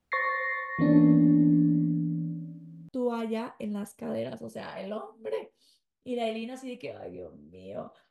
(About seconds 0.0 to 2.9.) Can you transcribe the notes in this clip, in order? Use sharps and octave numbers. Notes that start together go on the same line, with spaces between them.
C5 C#6 A6 A#6 C7
E3 A#3 B3 C#4 D4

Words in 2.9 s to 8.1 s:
toalla en las caderas, o sea, el hombre. Y la Elina así de que, ay, Dios mío,